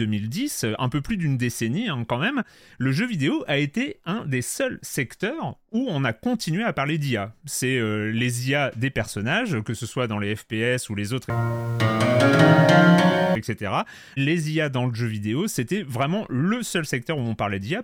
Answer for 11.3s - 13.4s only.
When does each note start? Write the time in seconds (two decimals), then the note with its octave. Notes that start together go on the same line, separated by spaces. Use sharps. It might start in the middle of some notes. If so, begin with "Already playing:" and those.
Already playing: A#2
11.80 A2
12.00 B2
12.20 C#3
12.33 E3
12.39 D#3
12.69 F3
12.98 F#3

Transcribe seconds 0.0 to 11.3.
2010, un peu plus d'une décennie hein, quand même, le jeu vidéo a été un des seuls secteurs où on a continué à parler d'IA. C'est euh, les IA des personnages, que ce soit dans les FPS ou les autres,